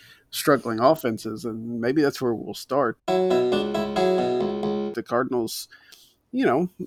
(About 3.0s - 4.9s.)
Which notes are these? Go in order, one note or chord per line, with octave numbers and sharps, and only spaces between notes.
F#3 E4
B2 E4
C#2 D4
C#2 E4
F#3 E4 G#4
B2
C#2
C#2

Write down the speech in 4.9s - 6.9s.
The Cardinals you know,